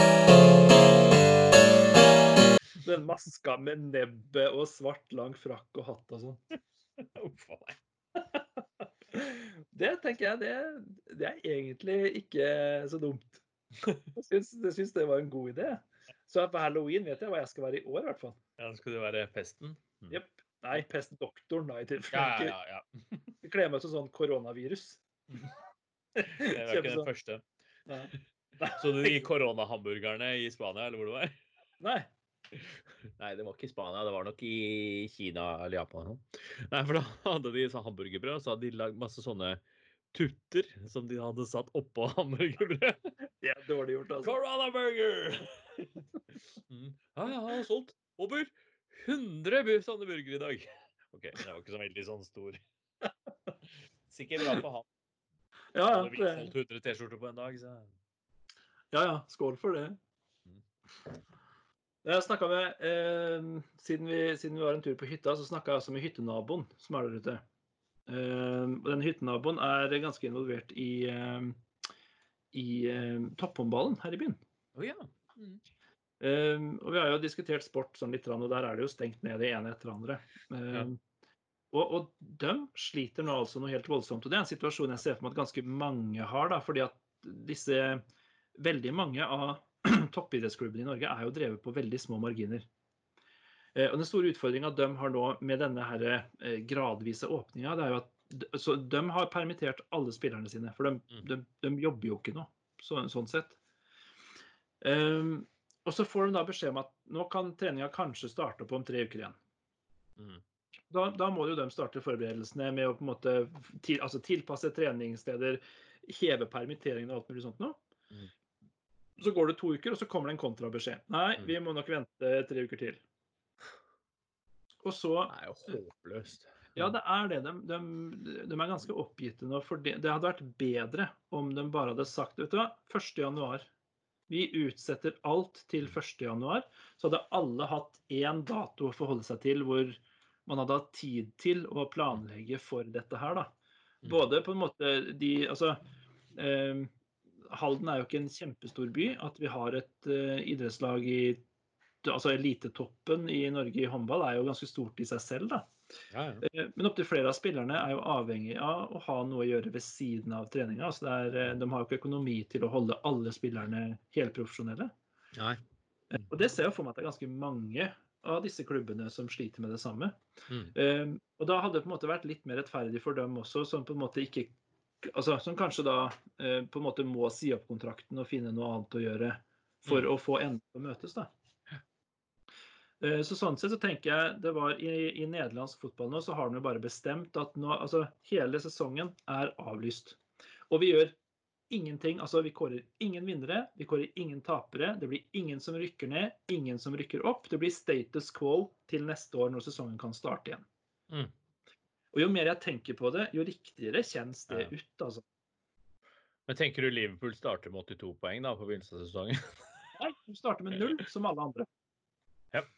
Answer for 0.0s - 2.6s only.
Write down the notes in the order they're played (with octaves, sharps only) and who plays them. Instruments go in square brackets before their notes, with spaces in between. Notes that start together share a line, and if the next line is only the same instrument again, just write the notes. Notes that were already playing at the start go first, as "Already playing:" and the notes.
Already playing: [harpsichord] E3 G3 C#4 G4 A#4
C#3 F3 A3
C#3 F3 A#3 E4
G2 D3 G3
A2 G3 D4 A4 C#5
E3 G3 A#3 C#4
A#2 G3 C#4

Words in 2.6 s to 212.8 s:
Den maska med nebbet og svart, lang frakk og hatt og sånn. Uff a. Det tenker jeg, det, det er egentlig ikke så dumt. Jeg syns, jeg syns det var en god idé. Så på halloween vet jeg hva jeg skal være i år, i hvert fall. Ja, skal du være pesten? Mm. Nei, pestdoktoren, da, i Ja, tilfelle. ja, ja. ja. Meg som sånn koronavirus. Det var ikke den sånn. første. Nei. Så du de koronahamburgerne i Spania, eller hvor det var? Nei. Nei, det var ikke i Spania, det var nok i Kina eller Japan. Nei, for da hadde de sånn hamburgerbrød, og så hadde de lagd masse sånne tutter som de hadde satt oppå hamburgerbrød. Det er dårlig gjort, altså. Corona burger! Mm. Ja, jeg har solgt over 100 sånne burgere i dag. OK, det var ikke så veldig sånn stor. Sikkert bra for han. Ja, ja, hadde solgt 100 T-skjorter på en dag, så ja, ja. Skål for det. Mm. Jeg snakket med, eh, siden, vi, siden vi var en tur på hytta, så snakka jeg også med hyttenaboen som er der ute. Eh, og den hyttenaboen er ganske involvert i, eh, i eh, topphåndballen her i byen. Oh, ja. Mm. Eh, og vi har jo diskutert sport sånn litt, og der er det jo stengt ned det ene etter andre. Eh, Ja. og, og de sliter nå altså noe helt voldsomt. Og det er en situasjon jeg ser for meg at ganske mange har, da, fordi at disse Veldig mange av toppidrettsklubbene i Norge er jo drevet på veldig små marginer. Uh, og Den store utfordringa de har nå med denne her, uh, gradvise åpninga, det er jo at så de har permittert alle spillerne sine. For de, Mm. de, de jobber jo ikke nå, så, sånn sett. Um, og så får de da beskjed om at nå kan treninga kanskje starte opp om tre uker igjen. Mm. Da, da må jo de starte forberedelsene med å på en måte til, altså tilpasse treningssteder, heve permitteringene og alt mulig sånt noe. Mm. Så går det to uker, og så kommer det en kontrabeskjed. Nei, Mm. vi må nok vente tre uker til. Og så Det er jo håpløst. Ja, det er det. De, de, de er ganske oppgitte nå. For det, det hadde vært bedre om de bare hadde sagt vet du hva, 1. Vi utsetter alt til 1. januar. Så hadde alle hatt én dato å forholde seg til hvor man hadde hatt tid til å planlegge for dette her. da. Mm. Både på en måte de Altså eh, Halden er jo ikke en kjempestor by. At vi har et eh, idrettslag i altså Elitetoppen i Norge i håndball er jo ganske stort i seg selv. da. Ja, ja. Eh, Men opptil flere av spillerne er jo avhengig av å ha noe å gjøre ved siden av treninga. Altså eh, de har jo ikke økonomi til å holde alle spillerne helprofesjonelle. Nei. Eh, Og det ser jeg for meg at det er ganske mange av disse klubbene som sliter med det samme. Mm. Og da hadde det på en måte vært litt mer rettferdig for dem også, som på en måte ikke altså Som kanskje da på en måte må si opp kontrakten og finne noe annet å gjøre for Mm. å få endene til å møtes. da. Eh, Så sånn sett så tenker jeg det var i, i nederlandsk fotball nå så har de jo bare bestemt at nå, altså hele sesongen er avlyst. Og vi gjør ingenting. Altså vi kårer ingen vinnere, vi kårer ingen tapere. Det blir ingen som rykker ned, ingen som rykker opp. Det blir status quo til neste år når sesongen kan starte igjen. Mm. Og jo mer jeg tenker på det, jo riktigere kjennes det Ja. ut, altså. Men tenker du Liverpool starter med 82 poeng da på begynnelsen av sesongen? Nei, du starter med null, som alle andre.